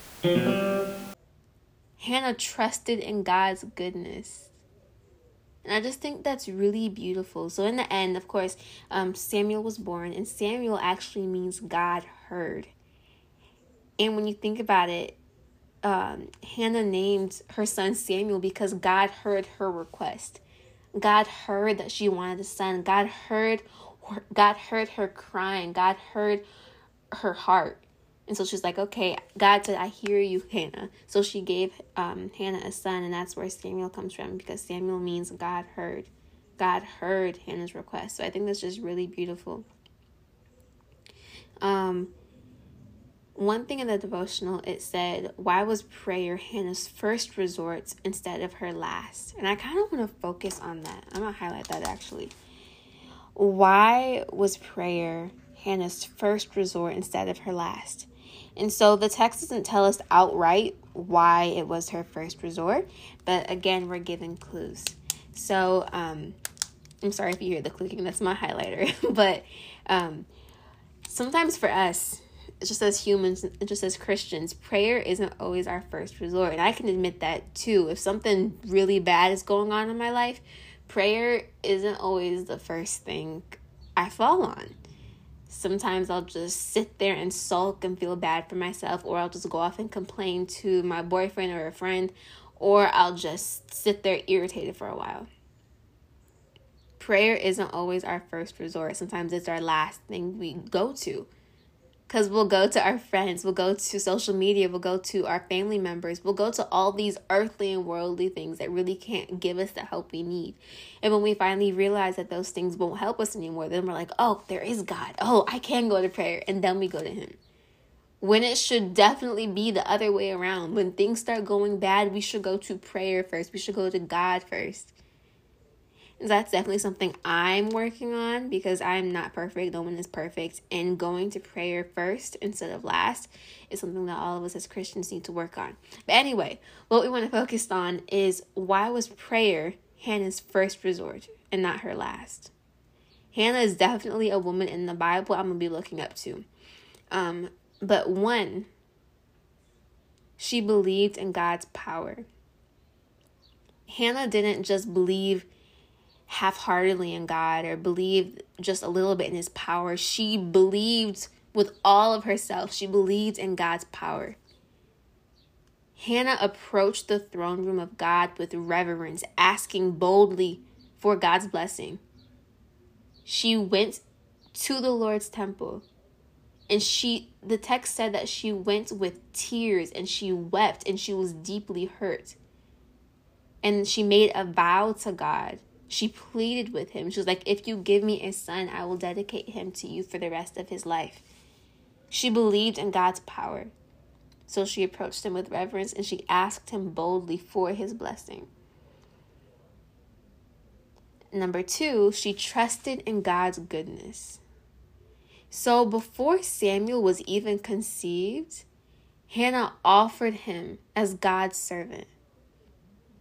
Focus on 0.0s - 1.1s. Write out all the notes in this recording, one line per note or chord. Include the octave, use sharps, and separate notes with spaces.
F3
B2
G3